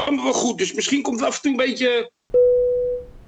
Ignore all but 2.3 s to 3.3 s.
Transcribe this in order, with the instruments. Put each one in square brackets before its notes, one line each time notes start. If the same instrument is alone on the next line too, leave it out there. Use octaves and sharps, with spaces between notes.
[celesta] B4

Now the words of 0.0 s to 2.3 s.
allemaal wel goed. Dus misschien komt het af en toe een beetje